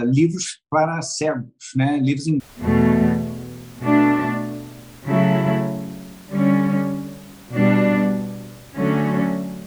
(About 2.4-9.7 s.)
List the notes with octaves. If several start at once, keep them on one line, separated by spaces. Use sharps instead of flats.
E2 B2 A3
B2 A3 D4
C#3 F#3 A3 E4
D3 G3 C#4
B2 G3 D4
D3 F#3 A3 C#4